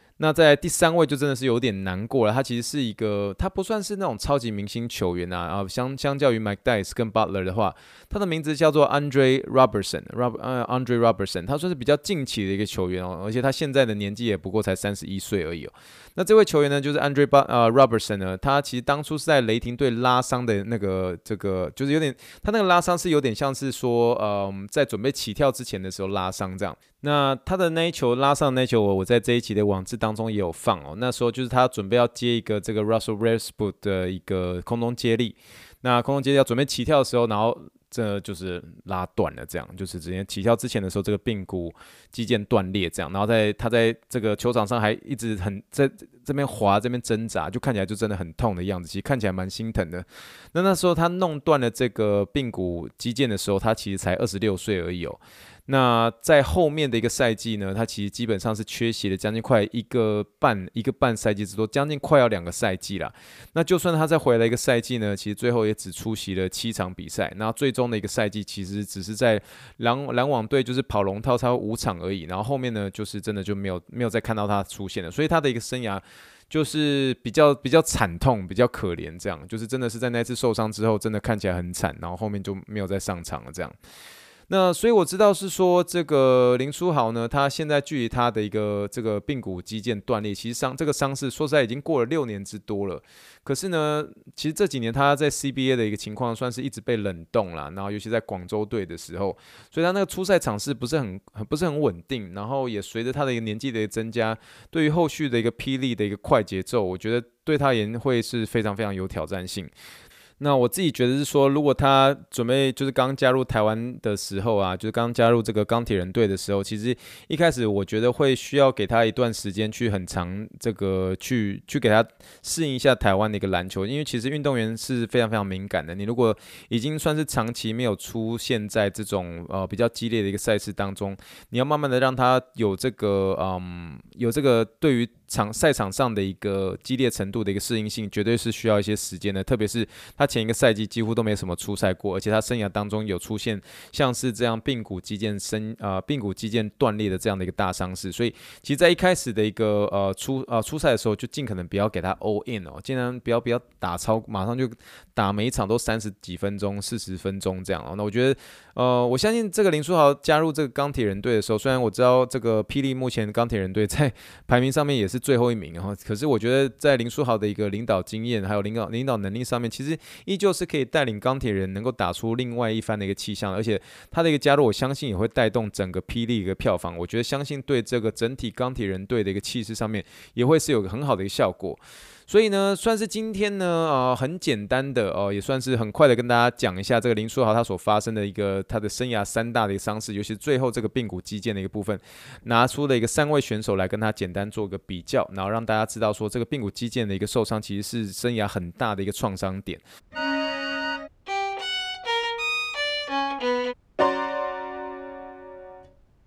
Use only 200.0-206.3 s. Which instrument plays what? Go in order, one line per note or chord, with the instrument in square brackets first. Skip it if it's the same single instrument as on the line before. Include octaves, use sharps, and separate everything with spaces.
[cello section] C#4 D#5 [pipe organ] A#5 F#6
[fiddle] G4
F#5
A#4
D#6
D5
C#4
B3
[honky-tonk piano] C#4 F#4 D5 A#5 C6